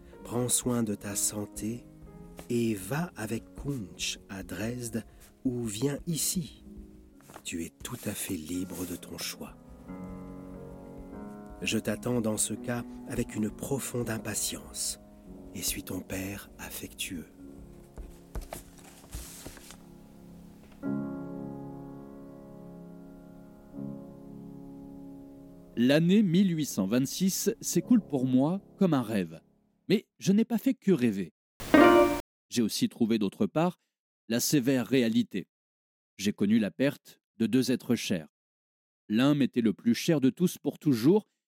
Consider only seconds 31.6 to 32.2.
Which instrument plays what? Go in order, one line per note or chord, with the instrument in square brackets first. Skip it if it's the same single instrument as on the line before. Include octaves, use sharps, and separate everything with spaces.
[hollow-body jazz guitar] D#4
D4
F4
D5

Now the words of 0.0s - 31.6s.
prends soin de ta santé et va avec Kunch à Dresde ou viens ici. Tu es tout à fait libre de ton choix. Je t'attends dans ce cas avec une profonde impatience et suis ton père affectueux. L'année 1826 s'écoule pour moi comme un rêve. Mais je n'ai pas fait que rêver.